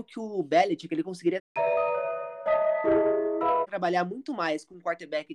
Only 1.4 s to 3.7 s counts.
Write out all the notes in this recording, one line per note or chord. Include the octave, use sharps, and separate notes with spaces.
B4 D5 E5 A#5 D#7
D#6
C#5
C#5 D#5 E5 A5 D#6 B6
E4 G4 G#4 D#5
B4 E5 F5 B5 E6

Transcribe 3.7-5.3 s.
trabalhar muito mais com um quarterback